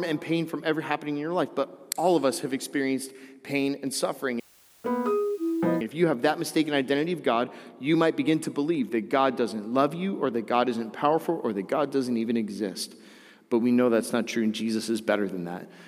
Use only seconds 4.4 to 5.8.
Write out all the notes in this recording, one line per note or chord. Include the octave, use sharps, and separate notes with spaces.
A#3 B3
G#4 D#6
E4
F3 B3 D#5